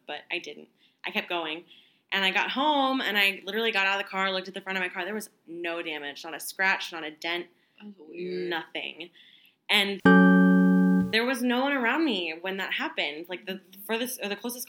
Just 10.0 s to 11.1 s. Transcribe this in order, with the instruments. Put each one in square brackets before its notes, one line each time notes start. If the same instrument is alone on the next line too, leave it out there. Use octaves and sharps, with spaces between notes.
[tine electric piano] F#3 C#4 A4 G#5 D6 G6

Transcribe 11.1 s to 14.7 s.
there was no one around me when that happened. Like the furthest or the closest